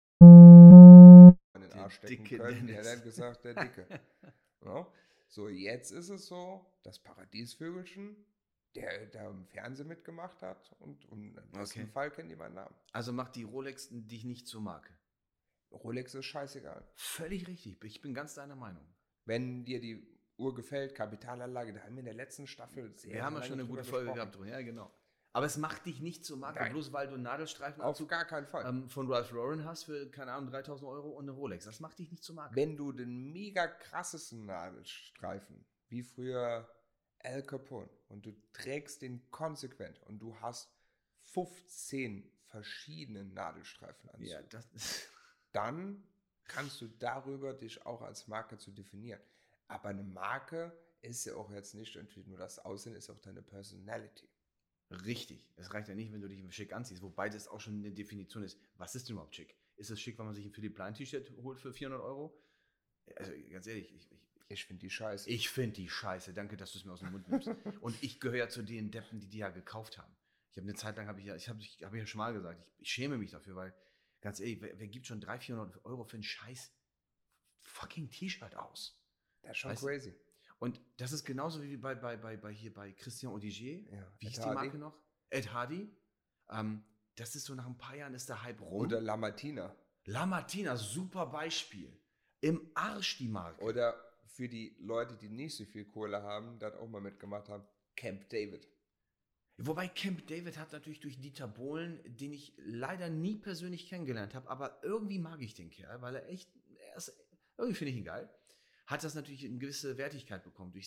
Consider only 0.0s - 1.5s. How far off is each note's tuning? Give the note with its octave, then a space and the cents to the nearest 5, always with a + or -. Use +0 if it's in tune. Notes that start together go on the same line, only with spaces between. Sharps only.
F3 -20
F3 +40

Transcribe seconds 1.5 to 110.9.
in den Arsch stecken dicke können, der Dennis. dann gesagt, der Dicke. Ja. So, jetzt ist es so, das Paradiesvögelchen, der da im Fernsehen mitgemacht hat und, und im besten Okay. Fall kennt die meinen Namen. Also macht die Rolex dich nicht zur Marke. Rolex ist scheißegal. Völlig richtig. Ich bin ganz deiner Meinung. Wenn dir die Uhr gefällt, Kapitalanlage, da haben wir in der letzten Staffel sehr Wir haben ja schon eine gute Folge gehabt. Ja, genau. Aber es macht dich nicht zur Marke, Nein. bloß weil du einen Nadelstreifen Auf gar keinen Fall. ähm, von Ralph Lauren hast für, keine Ahnung, 3000 Euro und eine Rolex. Das macht dich nicht zur Marke. Wenn du den mega krassesten Nadelstreifen, wie früher Al Capone, und du trägst den konsequent und du hast 15 verschiedene Nadelstreifen an, Ja, das dann kannst du darüber dich auch als Marke zu definieren. Aber eine Marke ist ja auch jetzt nicht irgendwie nur das Aussehen, ist auch deine Personality. Richtig. Es reicht ja nicht, wenn du dich schick anziehst, wobei das auch schon eine Definition ist. Was ist denn überhaupt schick? Ist es schick, wenn man sich ein Philipp Plein T-Shirt holt für 400 Euro? Also ganz ehrlich, ich, ich, Ich finde die scheiße. ich finde die scheiße. Danke, dass du es mir aus dem Mund nimmst. Und ich gehöre ja zu den Deppen, die die ja gekauft haben. Ich habe eine Zeit lang, habe ich ja, ich habe ich hab ja schon mal gesagt, ich, ich schäme mich dafür, weil ganz ehrlich, wer, wer gibt schon 300, 400 Euro für ein scheiß fucking T-Shirt aus? das ist schon Weißt crazy. Und das ist genauso wie bei, bei, bei, bei hier bei Christian Odigier. Ja, wie hieß die. Marke noch? Ed Hardy. Ähm, das ist so nach ein paar Jahren ist der Hype rum. Oder La Martina. La Martina, super Beispiel. Im Arsch die Marke. Oder für die Leute, die nicht so viel Kohle haben, das auch mal mitgemacht haben, Camp David. Wobei Camp David hat natürlich durch Dieter Bohlen, den ich leider nie persönlich kennengelernt habe, aber irgendwie mag ich den Kerl, weil er echt, er ist, irgendwie finde ich ihn geil, hat das natürlich eine gewisse Wertigkeit bekommen durch